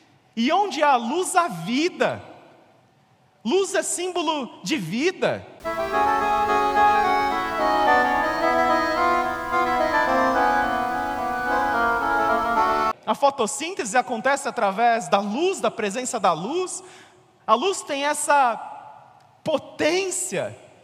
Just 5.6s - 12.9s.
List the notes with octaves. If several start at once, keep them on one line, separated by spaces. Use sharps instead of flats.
A3 E4 E5
G4 G5
C#4 F#4 G#4 G#5
A4 A5
A3 G#4 G#5
C#4 F#4 G#4 G#5
A3 G#4 G#5
G5
C#4 F#4 F#5
A3 E4 E5
E5
C#4 D#4 F#4 D#5
B3 D4 D5
C#4 C#5
E4
D#4 D#5
B3 E4 E5
E5
D#4 E4 D#5
E5
B3 F4 F5
E4
B3 F4 F5
E4 E5
D#4 E4 D#5
D4 D5
A#3 C4 C5
B3 C#4 E4 B4
A#3
C#4 E4
A#3
C#4 E4 C5
B4
A#3 A#4
C#4 E4 A4
A#4
A3 A4
A#3 A#4
A4
A#3 A#4
A3 D4 F#4 A4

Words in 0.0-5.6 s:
E onde há luz, há vida. Luz é símbolo de vida.